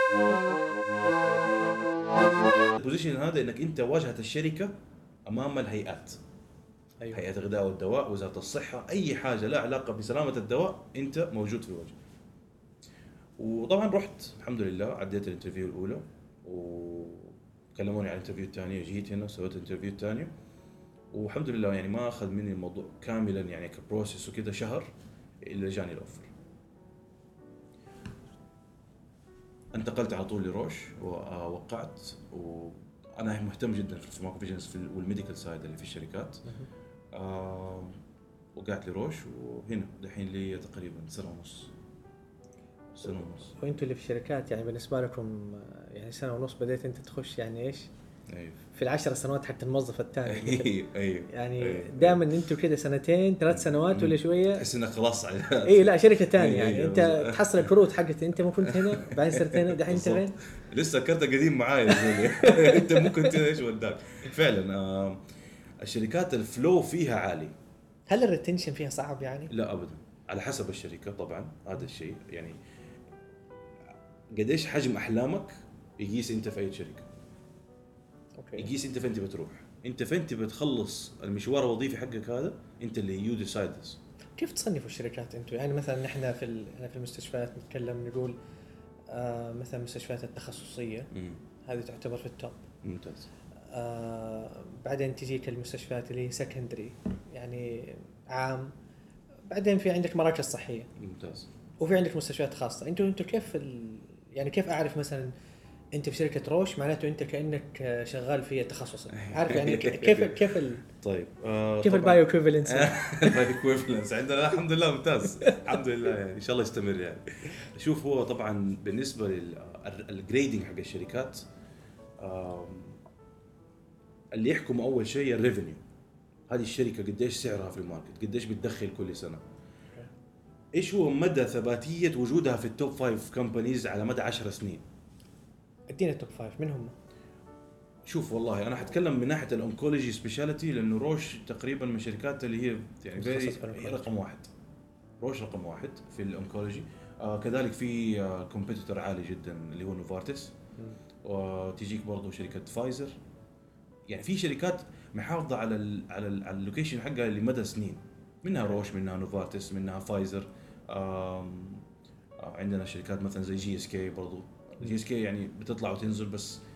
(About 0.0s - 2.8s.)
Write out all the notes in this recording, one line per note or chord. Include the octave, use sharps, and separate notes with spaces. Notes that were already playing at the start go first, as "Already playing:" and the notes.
Already playing: C5
G#2
F#3
D#3
G#2
G#2
E3
A2
A2
E3
E3
A2
F3 C5
A2
C#5
A2 C5
C#5